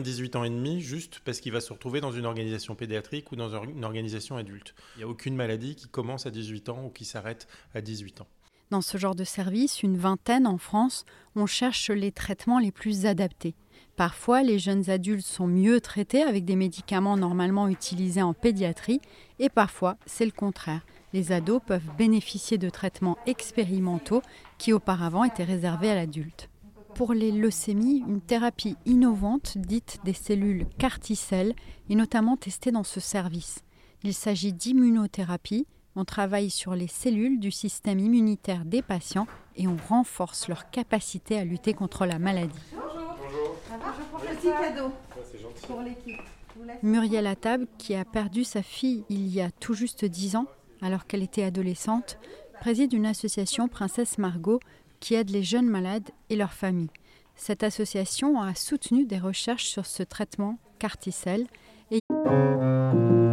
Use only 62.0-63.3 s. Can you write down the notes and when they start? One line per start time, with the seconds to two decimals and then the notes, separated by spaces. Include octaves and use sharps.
62.10 D#4
62.26 C#3 C4
62.59 C3
62.93 A#2 F3
63.09 F3